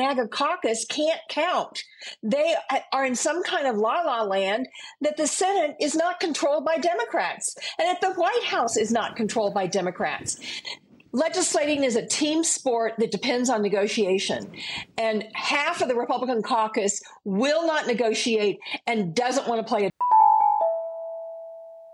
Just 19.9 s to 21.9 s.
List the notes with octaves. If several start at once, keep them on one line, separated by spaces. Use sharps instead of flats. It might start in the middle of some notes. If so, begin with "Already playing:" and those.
B5
A5
G#5
G#5
E5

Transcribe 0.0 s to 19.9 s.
MAGA caucus can't count. They are in some kind of la la land that the Senate is not controlled by Democrats and that the White House is not controlled by Democrats. Legislating is a team sport that depends on negotiation. And half of the Republican caucus will not negotiate and doesn't want to play a